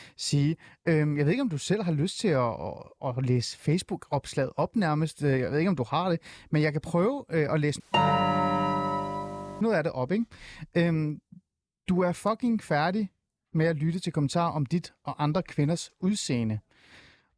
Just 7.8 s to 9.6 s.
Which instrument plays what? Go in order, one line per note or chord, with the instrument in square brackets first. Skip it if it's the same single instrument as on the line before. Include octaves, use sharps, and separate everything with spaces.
[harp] G1 F5 [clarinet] F#3 [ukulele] A#5 [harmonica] B5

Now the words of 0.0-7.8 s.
sige. Øhm, jeg ved ikke, om du selv har lyst til at, at, at læse Facebook-opslaget op nærmest. Øh, jeg ved ikke, om du har det, men jeg kan prøve øh, at læse